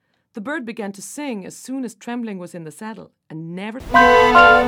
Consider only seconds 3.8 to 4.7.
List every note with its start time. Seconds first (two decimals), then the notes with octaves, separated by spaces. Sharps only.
3.94 B3 A4 F5 B5 C6 G6
4.35 D5 F5 C6 F7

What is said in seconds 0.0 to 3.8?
The bird began to sing as soon as Trembling was in the saddle, and never